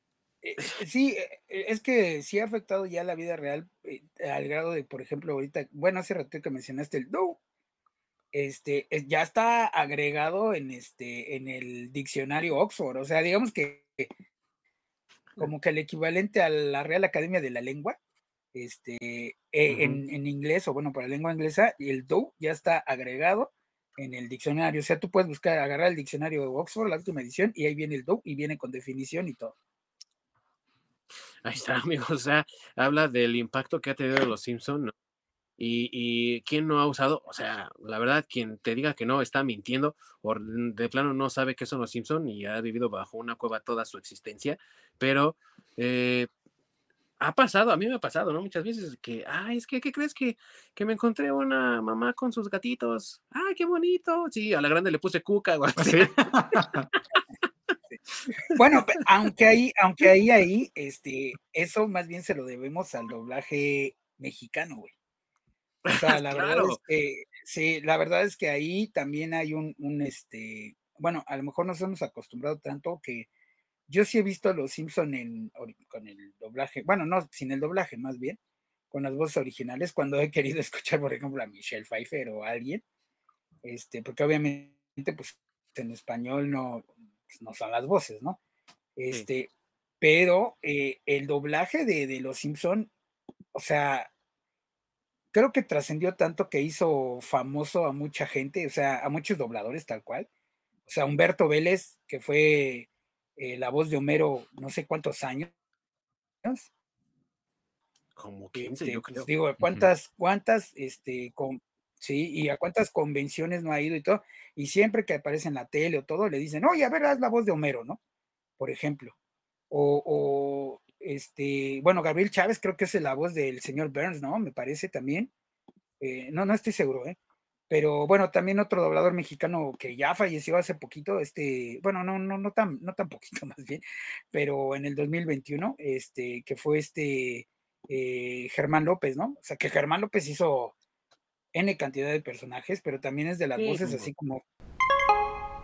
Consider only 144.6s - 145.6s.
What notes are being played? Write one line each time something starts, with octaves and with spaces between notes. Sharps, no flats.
C6
C#5
C6
G#4